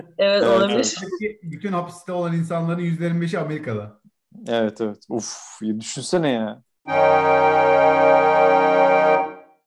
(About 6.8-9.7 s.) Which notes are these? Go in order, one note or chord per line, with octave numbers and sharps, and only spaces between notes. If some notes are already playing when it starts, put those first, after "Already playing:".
F#2 D#3 C#4 D#4 G5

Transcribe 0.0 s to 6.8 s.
Evet, Evet, olabilir. evet. Bütün hapiste olan insanların %25'i Amerika'da. Evet evet. Uf düşünsene ya.